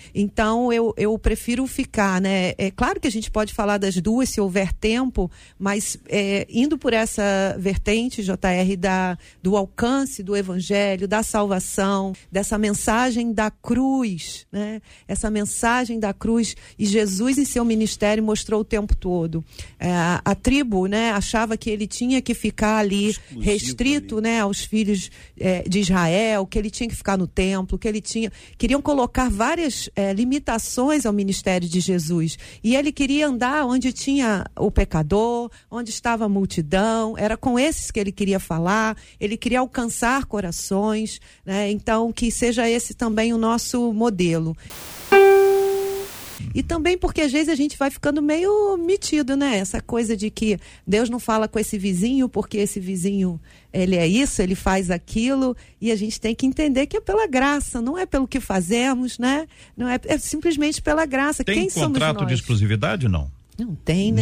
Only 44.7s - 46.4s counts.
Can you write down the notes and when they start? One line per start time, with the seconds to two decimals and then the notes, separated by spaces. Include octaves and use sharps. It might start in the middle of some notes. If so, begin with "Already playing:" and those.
45.12 G4